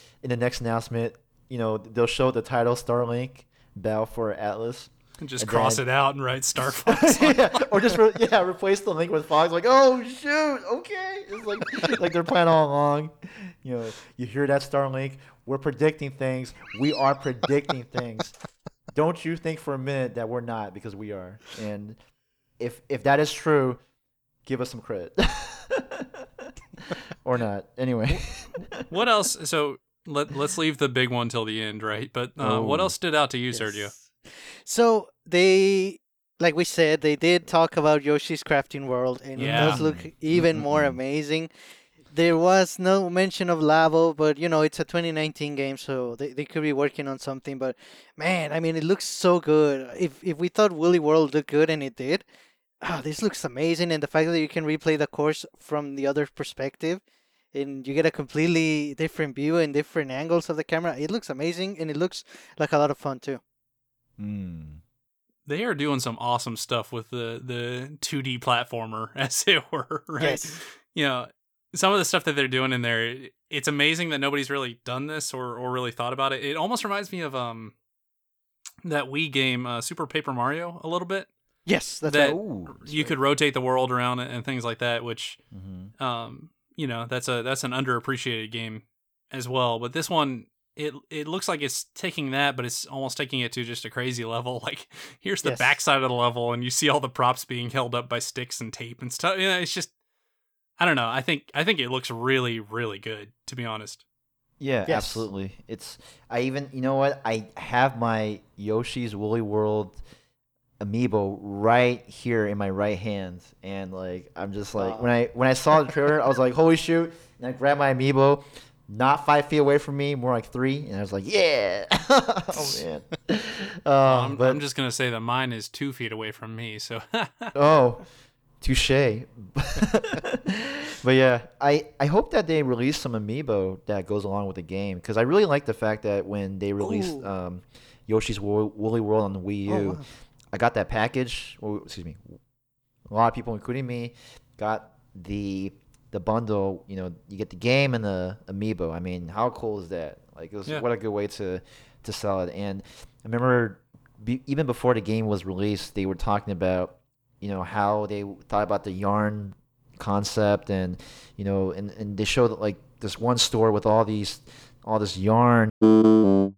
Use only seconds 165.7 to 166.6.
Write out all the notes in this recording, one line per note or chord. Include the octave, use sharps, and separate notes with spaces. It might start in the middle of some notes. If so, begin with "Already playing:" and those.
A2
A2
G2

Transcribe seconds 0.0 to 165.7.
in the next announcement, you know, they'll show the title Starlink Battle for Atlas. And just And cross then- it out and write Star Fox. yeah, or just re- yeah, replace the link with Fox. Like, oh shoot, okay. It's like like they're playing all along. You know, you hear that Starlink? We're predicting things. We are predicting things. Don't you think for a minute that we're not because we are. And if if that is true, give us some credit. or not. Anyway. what else? So let let's leave the big one till the end, right? But uh, what else stood out to you, Sergio? So they, like we said, they did talk about Yoshi's Crafting World, and it does look even more Mm-mm-mm. amazing. There was no mention of Labo, but you know it's a 2019 game, so they, they could be working on something. But man, I mean, it looks so good. If if we thought Woolly World looked good, and it did, ah, this looks amazing. And the fact that you can replay the course from the other perspective, and you get a completely different view and different angles of the camera, it looks amazing, and it looks like a lot of fun too. Mm. They are doing some awesome stuff with the the 2D platformer, as it were, right? Yes. You know, some of the stuff that they're doing in there, it's amazing that nobody's really done this or or really thought about it. It almost reminds me of um that Wii game, uh, Super Paper Mario, a little bit. Yes, that's That- right. Ooh, You could rotate the world around and things like that, which hmm um you know that's a that's an underappreciated game as well but this one it it looks like it's taking that but it's almost taking it to just a crazy level like here's the Yes. backside of the level and you see all the props being held up by sticks and tape and stuff you know it's just i don't know i think i think it looks really really good to be honest Yeah, Yes. absolutely. It's I even you know what I have my Yoshi's Woolly World amiibo right here in my right hand, and like I'm just like Wow. when I when I saw the trailer, I was like, holy shoot! And I grabbed my amiibo, not five feet away from me, more like three, and I was like, yeah, oh man. Um, I'm, but I'm just gonna say that mine is two feet away from me so Oh, touche. but yeah, I, I hope that they release some amiibo that goes along with the game because I really like the fact that when they released um, Yoshi's Wo- Woolly World on the Wii U, Oh, wow. I got that package. Well, excuse me, a lot of people, including me, got the the bundle. You know, you get the game and the amiibo. I mean, how cool is that? Like, it was Yeah. what a good way to to sell it. And I remember be, even before the game was released, they were talking about you know how they thought about the yarn concept and you know and, and they showed like this one store with all these all this yarn.